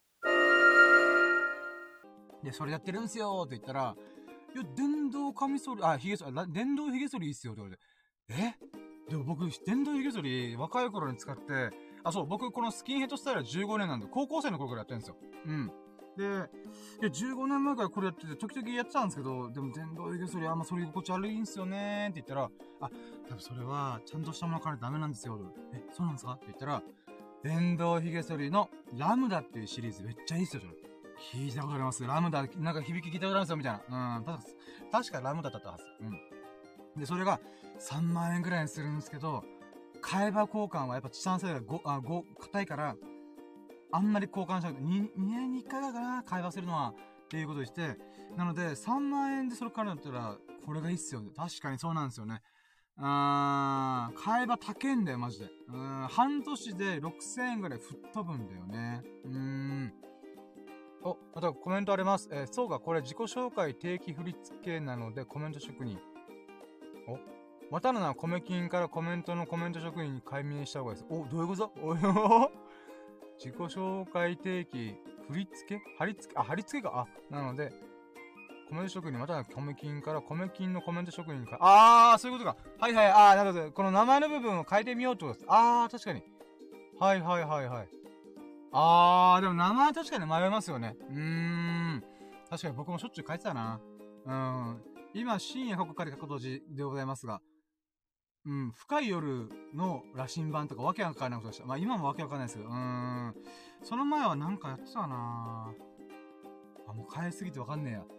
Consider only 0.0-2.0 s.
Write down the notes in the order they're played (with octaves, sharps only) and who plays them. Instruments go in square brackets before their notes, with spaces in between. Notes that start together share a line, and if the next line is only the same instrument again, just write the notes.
[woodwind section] C2 D4 F4 D#5 E5 F6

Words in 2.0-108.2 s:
で、それやってるんすよって言ったら、いや、電動カミソリ、あ、髭剃り、電動髭剃りいいっすよって言われて。え？でも僕、電動髭剃り若い頃に使って、あ、そう、僕このスキンヘッドスタイルは15年なんで、高校生の頃からやってるんですよ。うん。で、いや、15年前からこれやってて、時々やってたんですけど、でも電動髭剃りあんま剃り心地悪いんすよねーって言ったら、あ、多分それは、ちゃんとしたものからダメなんですよ。え、そうなんですかって言ったら、電動髭剃りのラムダっていうシリーズめっちゃいいっすよ、それ。聞いたことあります。ラムダ、なんか響き聞いたことありますよ、みたいな。うん、ただ、確かラムダだったはず。うん。で、それが 3万円くらいにするんですけど、替え刃交換はやっぱチタン製が5、あ、5、硬いから、あんまり交換しなくて、2, 2年に1回だから会話するのは、っていうことにして、なので、3万円でそれからだったら、これがいいっすよね。確かにそうなんですよね。うーん、買えば高いんだよ、マジで。うん、半年で6000円ぐらい吹っ飛ぶんだよね。うーん。お、またコメントあります。えー、そうか、これ自己紹介定期振り付けなのでコメント職人。おまたのな、コメキンからコメントのコメント職人に解明した方がいいです。お、どういうこと？およ自己紹介定期、振り付け？貼り付け？あ、貼り付けか。あ、なので、コメント職人、またはコメキンからコメキンのコメント職人にあー、そういうことか。はいはい、あー、なるほど。この名前の部分を変えてみようってことです。あー、確かに。はいはいはいはい。あー、でも名前確かに迷いますよね。うーん。確かに僕もしょっちゅう書いてたな。うん。今、深夜過去から書くとじでございますが、うん、深い夜の羅針盤とかわけわかんないことでした。まあ今もわけわかんないですけど、うーん。その前はなんかやってたなあ、もう変えすぎてわかんねえや。